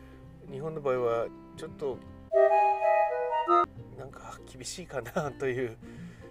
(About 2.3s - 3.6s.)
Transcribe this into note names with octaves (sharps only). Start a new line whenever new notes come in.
G4 D#5 E5
G#5
D#5 E5 G#5
B4
D#5 A#5
F4 D#6 E6